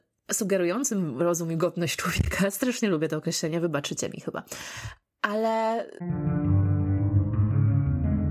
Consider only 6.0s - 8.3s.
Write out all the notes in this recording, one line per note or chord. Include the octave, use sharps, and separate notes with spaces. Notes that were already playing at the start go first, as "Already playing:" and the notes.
Already playing: F3
D3
D3
G2
D3
G2
G#2
G#2
G#2
C#3
C#3
E2
D3 G#3